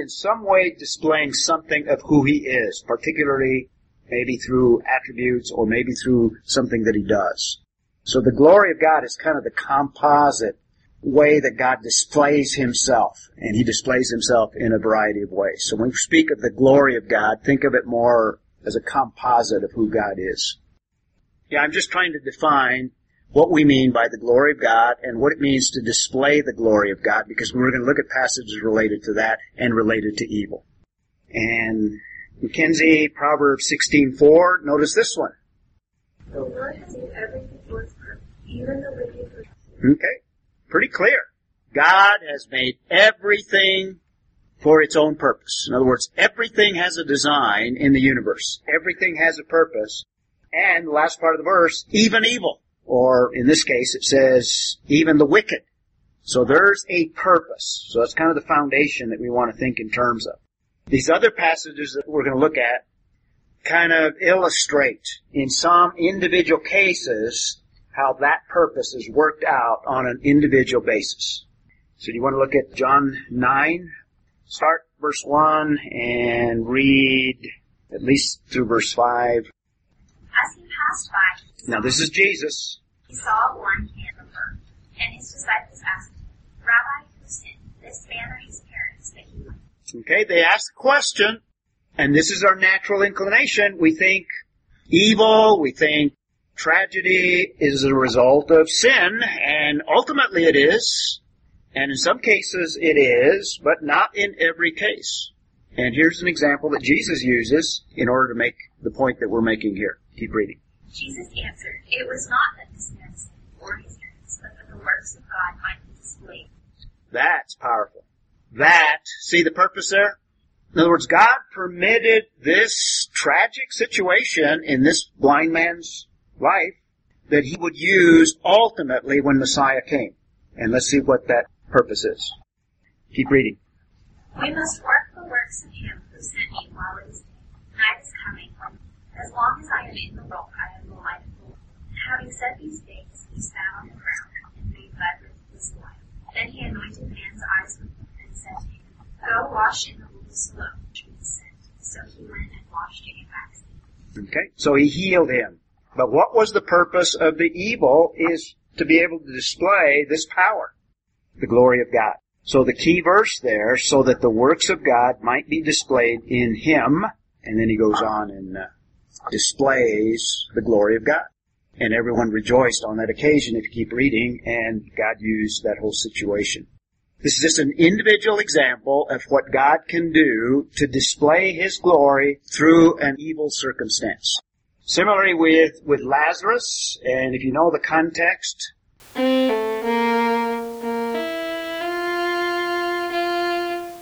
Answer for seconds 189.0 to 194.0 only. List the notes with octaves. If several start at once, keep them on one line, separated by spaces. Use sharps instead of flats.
C4
A3
A#3
A#3
E4
F4
F4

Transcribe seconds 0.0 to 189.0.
in some way displaying something of who he is, particularly maybe through attributes or maybe through something that he does. So the glory of God is kind of the composite way that God displays himself, and he displays himself in a variety of ways. So when we speak of the glory of God, think of it more as a composite of who God is. Yeah, I'm just trying to define what we mean by the glory of God and what it means to display the glory of God because we're going to look at passages related to that and related to evil. And Mackenzie, Proverbs 16:4, notice this one. The Lord has made everything for even the wicked for Okay. Pretty clear. God has made everything for its own purpose. In other words, everything has a design in the universe. Everything has a purpose. And the last part of the verse, even evil. Or in this case, it says, even the wicked. So there's a purpose. So that's kind of the foundation that we want to think in terms of. These other passages that we're going to look at kind of illustrate in some individual cases how that purpose is worked out on an individual basis. So do you want to look at John 9? Start verse 1 and read at least through verse 5. As he passed by, Now this is Jesus. he saw one hand from her, and his disciples asked him, Rabbi, who sinned, this man or his parents, that he might Okay, they ask the question, and this is our natural inclination. We think evil, we think tragedy is a result of sin, and ultimately it is, and in some cases it is, but not in every case. And here's an example that Jesus uses in order to make the point that we're making here. Keep reading. Jesus answered, It was not that this man sinned or his parents, but that the works of God might be displayed. That's powerful. That, see the purpose there? In other words, God permitted this tragic situation in this blind man's life that he would use ultimately when Messiah came. And let's see what that purpose is. Keep reading. We must work the works of him who sent me while it is day. Night is coming as long as I am in the world, I am the light of the world. And having said these things, he sat on the ground and made lead with his light. Then he anointed man's eyes with oil said Go wash in the of Siloam, which means sent. So he went and washed came back. Okay? So he healed him. But what was the purpose of the evil is to be able to display this power, the glory of God. So the key verse there, so that the works of God might be displayed in him, and then he goes on and uh, displays the glory of God. And everyone rejoiced on that occasion if you keep reading, and God used that whole situation. This is just an individual example of what God can do to display His glory through an evil circumstance. Similarly with, with Lazarus, and if you know the context,